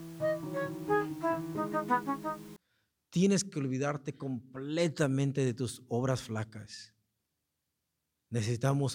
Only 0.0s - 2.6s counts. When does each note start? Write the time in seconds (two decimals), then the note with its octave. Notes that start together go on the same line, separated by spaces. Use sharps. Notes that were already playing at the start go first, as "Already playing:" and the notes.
Already playing: E3
0.20 E3 D#5
0.43 D#3 F#3
0.54 C#5
0.65 E3
0.88 D#3 G#4
1.10 D#3
1.21 E4
1.29 D#3
1.32 E3
1.55 E3 G#3 D#4
1.72 D#4
1.88 B3
2.05 C#4
2.22 D#4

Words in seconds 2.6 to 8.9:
Tienes que olvidarte completamente de tus obras flacas. Necesitamos